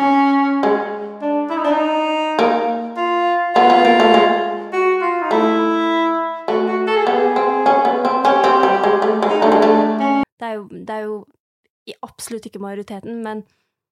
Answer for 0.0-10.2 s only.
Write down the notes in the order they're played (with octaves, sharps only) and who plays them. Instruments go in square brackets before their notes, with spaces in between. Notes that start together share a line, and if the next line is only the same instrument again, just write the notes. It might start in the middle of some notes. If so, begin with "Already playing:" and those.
Already playing: [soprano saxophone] C#4
[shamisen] G#3
[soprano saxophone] D4
E4
D#4
D4
D#4
[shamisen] A#3
[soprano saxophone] F4
[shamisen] B3 [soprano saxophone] F4
[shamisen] B3
A#3
A3
G#3
[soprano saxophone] F#4
F4
D#4
[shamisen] A3 [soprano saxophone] E4
[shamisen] A3 [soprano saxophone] F#4
[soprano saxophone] F#4
A4
G#4
[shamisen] B3 [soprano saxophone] G4
[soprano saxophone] G#4
[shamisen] C4
C#4
B3
C4
[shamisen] C#4 [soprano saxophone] G4
[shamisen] C4
G3
G#3
A3
G#3
[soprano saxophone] D#4
[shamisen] A3 [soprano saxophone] D4
[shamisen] G#3
A3
[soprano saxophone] C#4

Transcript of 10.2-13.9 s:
Det er jo, det er jo absolutt ikke majoriteten, men